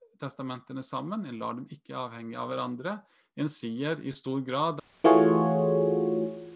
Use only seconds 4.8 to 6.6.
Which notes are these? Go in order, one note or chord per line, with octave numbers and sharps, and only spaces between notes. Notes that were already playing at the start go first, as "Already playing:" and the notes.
E3 A3 F4 F#4 G#4 C#5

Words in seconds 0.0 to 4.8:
testamentene sammen, en lar dem ikke avhenge av hverandre. En sier i stor grad